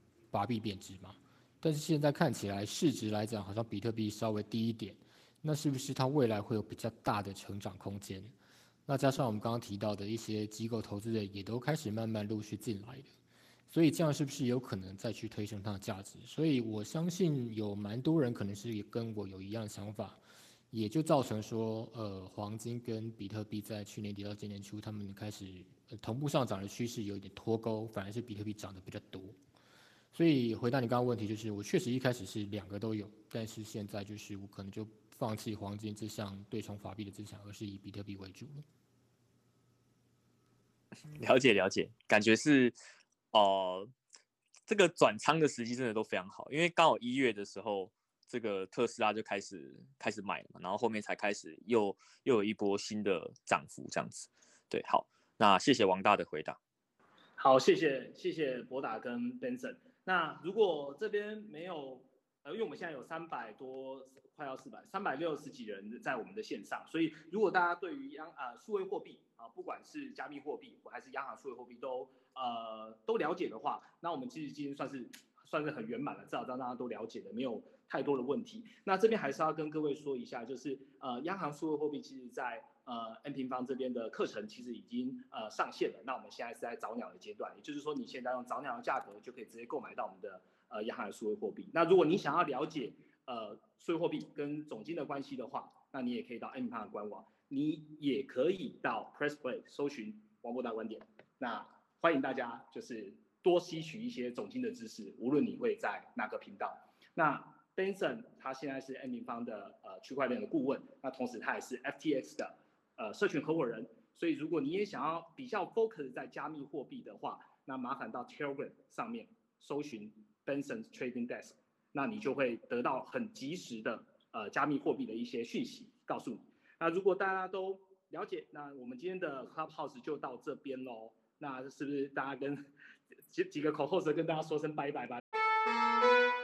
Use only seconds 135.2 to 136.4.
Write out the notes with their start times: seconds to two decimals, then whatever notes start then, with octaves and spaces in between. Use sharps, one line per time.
135.33 A4
135.66 A#3 A4
136.01 B3 B4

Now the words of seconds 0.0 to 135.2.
把币贬值嘛？但是现在看起来市值来讲，好像比特币稍微低一点，那是不是它未来会有比较大的成长空间？那加上我们刚刚提到的一些机构投资人也都开始慢慢陆续进来的，所以这样是不是有可能再去推升它的价值？所以我相信有蛮多人可能是也跟我有一样的想法，也就造成说，呃，黄金跟比特币在去年底到今年初，他们开始同步上涨的趋势有一点脱钩，反而是比特币涨得比较多。所以回答你刚刚问题，就是我确实一开始是两个都有，但是现在就是我可能就放弃黄金这项对冲法币的资产，而是以比特币为主了。了解了解，感觉是，哦，这个转仓的时机真的都非常好，因为刚好一月的时候，这个特斯拉就开始开始买了嘛，然后后面才开始又又有一波新的涨幅这样子。对，好，那谢谢王大的回答。好，谢谢谢谢博达跟 Benson。那如果这边没有。因为我们现在有三百多，快要四百，三百六十几人在我们的线上，所以如果大家对于央啊数位货币啊，不管是加密货币或还是央行数位货币都呃都了解的话，那我们其实今天算是算是很圆满了，至少让大家都了解了，没有太多的问题。那这边还是要跟各位说一下，就是呃央行数位货币其实在呃 N 平方这边的课程其实已经呃上线了，那我们现在是在早鸟的阶段，也就是说你现在用早鸟的价格就可以直接购买到我们的。呃，央行的数位货币。那如果你想要了解 呃数位货币跟总金的关系的话，那你也可以到 M 盘的官网，你也可以到 Press Play 搜寻王博大观点。那欢迎大家就是多吸取一些总金的知识，无论你会在哪个频道。那 Benson 他现在是 M 平方的呃区块链的顾问，那同时他也是 FTX 的 呃社群合伙人。所以如果你也想要比较 focus 在加密货币的话，那麻烦到 Telegram 上面 搜寻。Benson Trading Desk，那你就会得到很及时的呃加密货币的一些讯息，告诉你。那如果大家都 了解，那我们今天的 Clubhouse 就到这边喽。那是不是大家跟几几个口后舌跟大家说声拜拜吧？